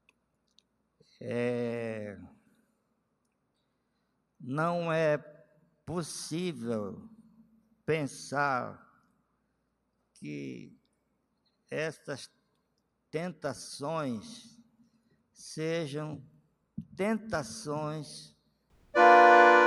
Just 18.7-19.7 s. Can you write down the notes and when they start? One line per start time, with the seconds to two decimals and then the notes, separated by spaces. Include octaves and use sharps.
18.95 A#3 D4 F4 B4 D5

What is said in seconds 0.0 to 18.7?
É, não é possível pensar que estas tentações sejam tentações